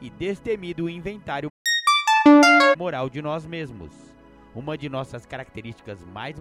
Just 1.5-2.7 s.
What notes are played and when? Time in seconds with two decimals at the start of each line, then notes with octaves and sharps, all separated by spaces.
1.66 A#6
1.87 D6
2.07 A5
2.26 D4
2.43 F5
2.60 C#5